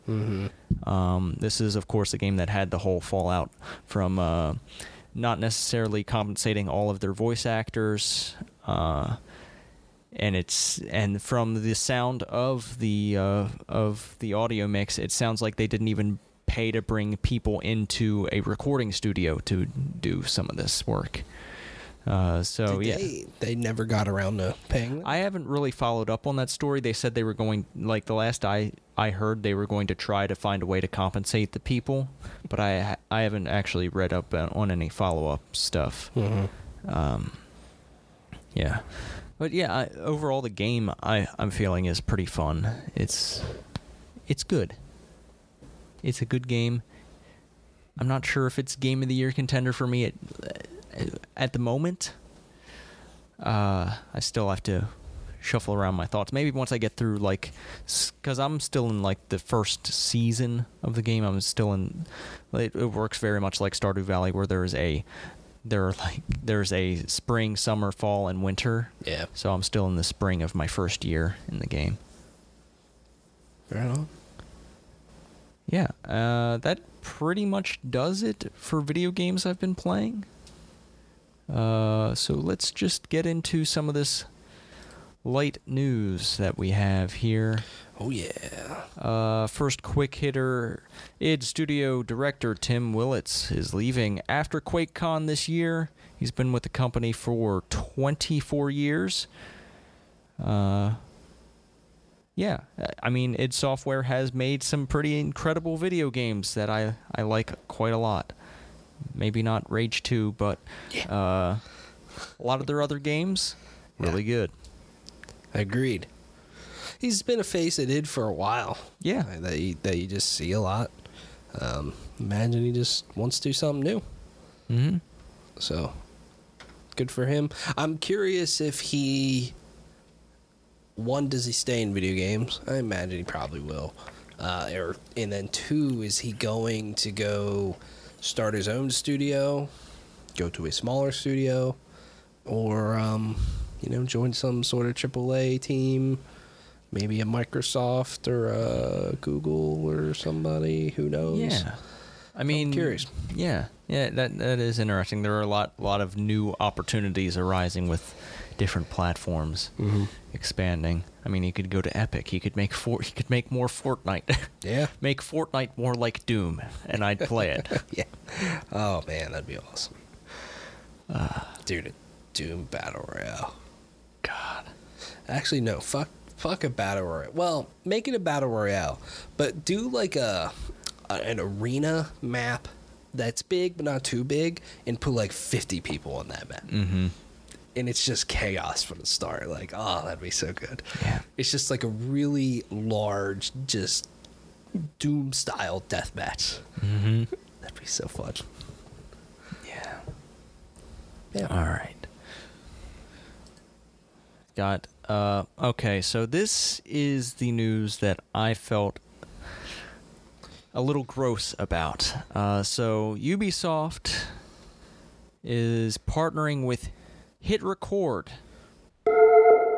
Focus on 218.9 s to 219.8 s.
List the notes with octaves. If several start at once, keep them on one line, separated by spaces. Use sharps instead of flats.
A4 F5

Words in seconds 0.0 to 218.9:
Mm-hmm. Um, this is, of course, a game that had the whole fallout from uh, not necessarily compensating all of their voice actors, uh, and it's and from the sound of the uh, of the audio mix, it sounds like they didn't even pay to bring people into a recording studio to do some of this work. Uh, so Did yeah. they, they never got around to paying them? I haven't really followed up on that story. They said they were going, like the last I I heard, they were going to try to find a way to compensate the people, but I I haven't actually read up on any follow up stuff. Mhm. Um, yeah, but yeah, I, overall the game I I'm feeling is pretty fun. It's it's good. It's a good game. I'm not sure if it's game of the year contender for me at at the moment. Uh, I still have to shuffle around my thoughts. Maybe once I get through like, because I'm still in like the first season of the game. I'm still in. It, it works very much like Stardew Valley, where there is a there are like there's a spring, summer, fall, and winter. Yeah. So I'm still in the spring of my first year in the game. Right on. Yeah, uh, that pretty much does it for video games I've been playing. Uh, so let's just get into some of this light news that we have here. Oh yeah. Uh, first quick hitter id Studio director Tim Willits is leaving after QuakeCon this year. He's been with the company for 24 years. Uh, yeah, I mean, id Software has made some pretty incredible video games that I, I like quite a lot. Maybe not Rage 2, but uh, a lot of their other games, really good. Agreed. He's been a face it did for a while. Yeah. That you, that you just see a lot. Um, imagine he just wants to do something new. hmm So good for him. I'm curious if he one does he stay in video games? I imagine he probably will. Uh, or and then two is he going to go start his own studio, go to a smaller studio, or um, you know join some sort of AAA team, maybe a Microsoft or a Google or somebody who knows. Yeah. I mean, curious. Yeah, yeah, that that is interesting. There are a lot, lot of new opportunities arising with different platforms Mhm. expanding. I mean, he could go to Epic. He could make for he could make more Fortnite. Yeah. make Fortnite more like Doom, and I'd play it. yeah. Oh man, that'd be awesome. Dude, a Doom battle royale. God. Actually, no. Fuck. Fuck a battle royale. Well, make it a battle royale, but do like a, a an arena map that's big but not too big, and put like fifty people on that map, Mm-hmm. and it's just chaos from the start. Like, oh, that'd be so good. Yeah. It's just like a really large, just Doom style death match. Mm-hmm. That'd be so fun. Yeah. Yeah. All right. Got uh okay, so this is the news that I felt a little gross about. Uh, so Ubisoft is partnering with Hit Record